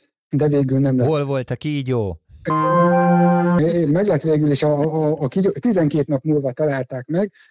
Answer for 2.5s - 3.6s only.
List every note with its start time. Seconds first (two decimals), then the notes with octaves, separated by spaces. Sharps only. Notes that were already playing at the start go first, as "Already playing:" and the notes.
Already playing: D#3 C6
2.63 C5
2.77 F3
2.90 G5
3.18 C5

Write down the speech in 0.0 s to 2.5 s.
de végül nem lett. Hol volt a kígyó?